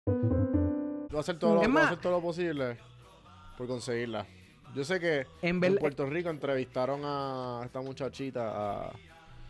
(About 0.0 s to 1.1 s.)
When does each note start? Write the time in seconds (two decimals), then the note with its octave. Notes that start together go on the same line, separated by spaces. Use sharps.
0.07 G2 B3
0.22 A2
0.30 F2 C4
0.38 G2
0.53 F2 D4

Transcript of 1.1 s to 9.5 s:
voy a hacer todo lo, voy a hacer todo lo posible por conseguirla. Yo sé que En Puerto Rico entrevistaron a esta muchachita, a,